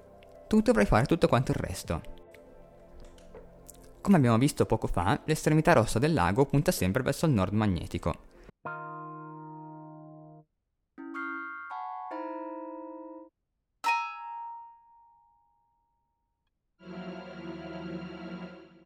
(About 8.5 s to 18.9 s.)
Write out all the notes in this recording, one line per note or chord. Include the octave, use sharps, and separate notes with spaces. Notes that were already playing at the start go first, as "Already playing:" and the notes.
D#3 D#4 F4
C#4 E4
C#6 D#6 F6 G6 C7
F#5 G#5 A5 B5 C#6
D#4 E4 C5 E5 A#5 B5
G#5 A#5 E6
D#2 F3 F#3 E4 F6